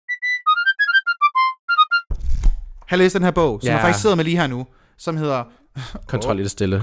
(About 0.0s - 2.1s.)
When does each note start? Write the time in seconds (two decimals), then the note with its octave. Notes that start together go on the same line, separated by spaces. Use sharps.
0.09 B6
0.22 B6
0.46 D#6
0.55 F6
0.65 G6
0.79 G#6
0.87 F6
0.93 G6
1.06 F6
1.21 D6
1.35 C6
1.68 F6
1.77 D#6
1.91 F6